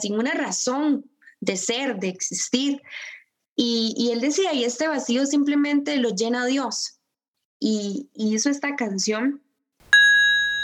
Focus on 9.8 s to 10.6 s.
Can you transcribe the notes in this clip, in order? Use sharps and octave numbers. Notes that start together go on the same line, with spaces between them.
G#6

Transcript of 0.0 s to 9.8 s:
sin una razón de ser, de existir. Y, él decía, y este vacío simplemente lo llena Dios. Y, y hizo esta canción.